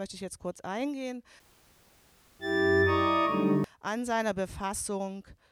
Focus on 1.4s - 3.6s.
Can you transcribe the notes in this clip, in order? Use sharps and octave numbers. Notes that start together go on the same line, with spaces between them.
F#2 E4 G4 A6
E4 D5 D#5 A#5 C#6 D#6
D3 F#3 G3 A3 D#4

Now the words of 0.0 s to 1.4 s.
möchte ich jetzt kurz eingehen,